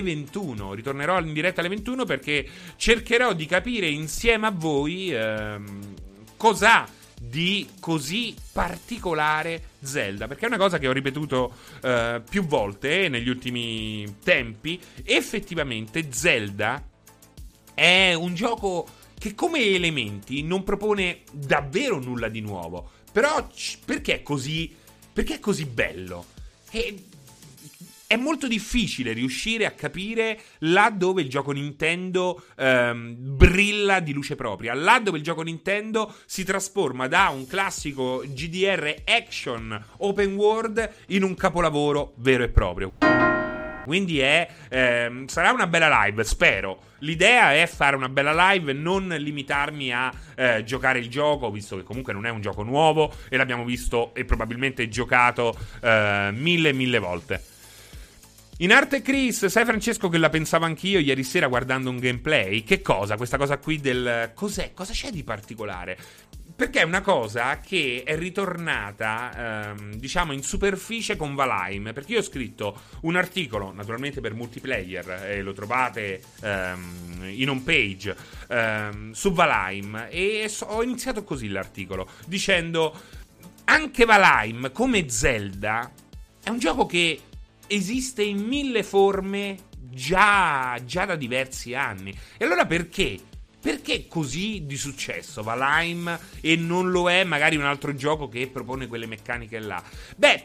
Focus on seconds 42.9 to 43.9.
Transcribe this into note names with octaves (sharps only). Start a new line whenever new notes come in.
C#2 B2 D#4 F4
D#4 F4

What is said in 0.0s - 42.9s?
21. Ritornerò in diretta alle 21 perché cercherò di capire insieme a voi ehm, cos'ha di così particolare Zelda. Perché è una cosa che ho ripetuto eh, più volte negli ultimi tempi. Effettivamente, Zelda è un gioco che come elementi non propone davvero nulla di nuovo. Però perché è così. Perché è così bello? E è molto difficile riuscire a capire là dove il gioco Nintendo ehm, brilla di luce propria, là dove il gioco Nintendo si trasforma da un classico GDR action open world in un capolavoro vero e proprio.